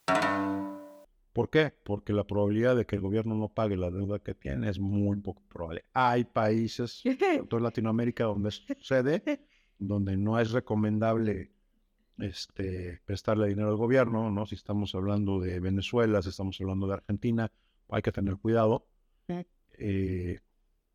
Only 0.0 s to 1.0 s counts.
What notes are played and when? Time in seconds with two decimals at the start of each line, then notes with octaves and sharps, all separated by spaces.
0.08 F#2
0.15 G#2
0.22 G2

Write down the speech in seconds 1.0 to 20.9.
¿Por qué? Porque la probabilidad de que el gobierno no pague la deuda que tiene es muy poco probable. Hay países, en toda Latinoamérica, donde sucede, donde no es recomendable este, prestarle dinero al gobierno, ¿no? Si estamos hablando de Venezuela, si estamos hablando de Argentina, hay que tener cuidado. Eh,